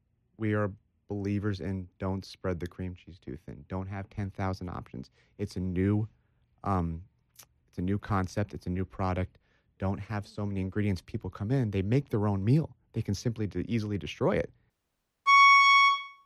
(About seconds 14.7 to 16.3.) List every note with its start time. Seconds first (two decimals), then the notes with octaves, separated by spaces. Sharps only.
15.27 C#6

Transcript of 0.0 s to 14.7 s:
we are believers in don't spread the cream cheese too thin. Don't have 10,000 options. It's a new um, it's a new concept, it's a new product. Don't have so many ingredients. People come in, they make their own meal. They can simply easily destroy it.